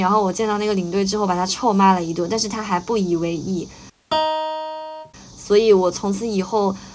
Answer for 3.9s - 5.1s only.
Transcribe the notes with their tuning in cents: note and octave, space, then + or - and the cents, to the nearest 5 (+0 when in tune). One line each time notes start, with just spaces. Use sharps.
D#4 +10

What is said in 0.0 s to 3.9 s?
然后我见到那个领队之后，把他臭骂了一顿，但是他还不以为意。